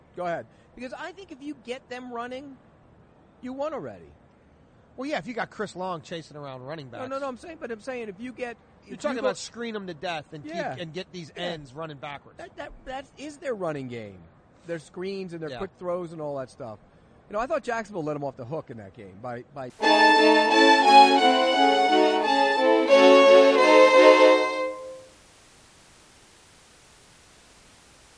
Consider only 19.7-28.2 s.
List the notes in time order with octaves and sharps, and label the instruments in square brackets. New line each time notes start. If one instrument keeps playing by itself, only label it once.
[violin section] A3 D#4 G#4 A5
A3 D#4 A4
A3 C#4 E4 A5
A3 C#4 F#4 A4 G#5
A3 C4 E4 F#5
A3 C#4 G#4
A3 D#4 F#4
C#4 G#4 A5
C4 E4 A4
A3 C#4 F#4 A4 C#5
A3 C#4 F#4 A4
D#4 A4 C5
D#4 F#4 A4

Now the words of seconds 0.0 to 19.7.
Go ahead, because I think if you get them running, you won already. Well, yeah, if you got Chris Long chasing around running backs, No, no, no. I'm saying, but I'm saying if you get, You're talking you go- about screen them to death and Yeah. keep and get these Yeah. ends running backwards. That that that is their running game. Their screens and their Yeah. quick throws and all that stuff. You know, I thought Jacksonville let them off the hook in that game by by